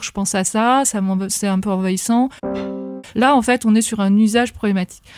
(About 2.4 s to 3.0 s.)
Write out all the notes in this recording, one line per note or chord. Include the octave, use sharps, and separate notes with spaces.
G3 C4